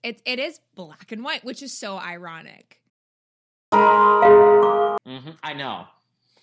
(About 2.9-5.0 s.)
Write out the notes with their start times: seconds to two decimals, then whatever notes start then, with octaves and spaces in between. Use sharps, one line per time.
3.72 G#3 A#4 B5
4.22 G#4 F5
4.63 D6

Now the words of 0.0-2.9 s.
It it is black and white, which is so ironic.